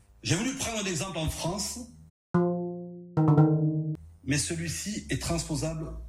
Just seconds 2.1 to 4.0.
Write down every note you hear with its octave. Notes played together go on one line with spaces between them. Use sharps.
F3
D#3
D3
D#3